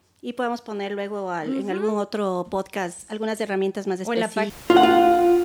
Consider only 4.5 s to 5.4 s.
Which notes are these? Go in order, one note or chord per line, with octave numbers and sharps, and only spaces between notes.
F4
F#5
F4